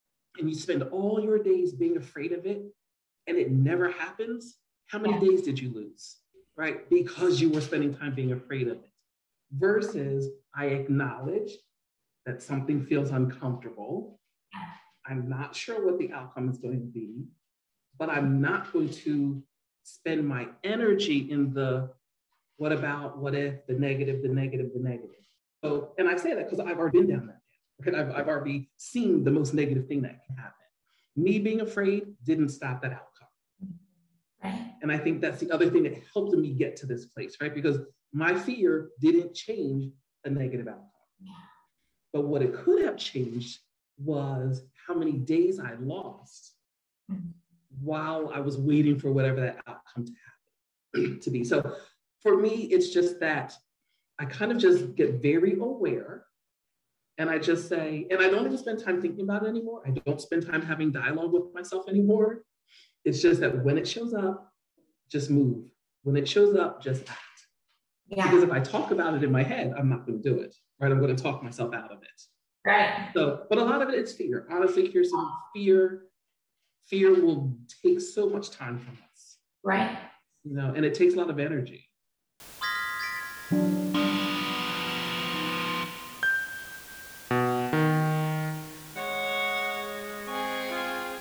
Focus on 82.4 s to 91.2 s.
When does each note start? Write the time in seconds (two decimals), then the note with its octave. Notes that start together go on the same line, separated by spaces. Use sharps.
82.61 C6 D#6 F6 G#6 A#6 B6
82.75 F6
82.99 G#6 A6 B6 D7
83.51 E3 F#3 D4
83.94 F3 G3 B3 D4
85.34 D#4
86.23 G6
87.31 B2
87.73 D#3
88.96 G#3 C#5 F#5
90.27 C4 G#4 G#5 C#6
90.69 F4